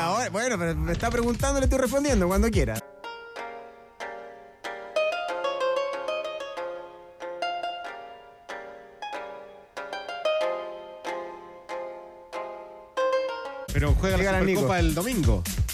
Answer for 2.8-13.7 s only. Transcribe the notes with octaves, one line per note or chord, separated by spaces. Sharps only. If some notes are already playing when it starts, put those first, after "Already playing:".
Already playing: C#3 G3
A#4
C#3 G3 A#3
C#3 G3 A#3
C#3 G3 A#3
D#5
F5
C#3 F3
C#5
C5
C#5
C#3 F3
D#5
D#5
C#5
C#3 F3
C#3 F3
F5
F5
C#3 G3 A#3
C#3 G3 A#3
G#5
C#3 G3 A#3
C#3 G3
G5
F5
D#5
C3 F3 G#3
C3 F3 G#3
C3 F3 G#3
C3 F3 G#3
D#3 G#3 C5
C5
A#4
C#4